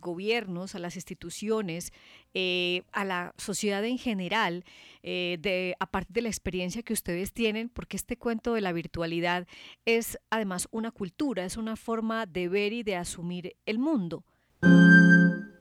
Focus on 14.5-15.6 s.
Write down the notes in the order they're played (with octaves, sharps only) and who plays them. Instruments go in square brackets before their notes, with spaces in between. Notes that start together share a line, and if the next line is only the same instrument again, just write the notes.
[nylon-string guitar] F3 G#3 C#4 [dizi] G6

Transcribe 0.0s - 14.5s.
gobiernos, a las instituciones, eh, a la sociedad en general, eh, de, a partir de la experiencia que ustedes tienen? Porque este cuento de la virtualidad es además una cultura, es una forma de ver y de asumir el mundo.